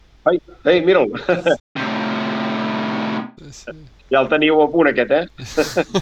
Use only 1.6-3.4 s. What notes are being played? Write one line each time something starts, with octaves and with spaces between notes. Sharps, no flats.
A2 C3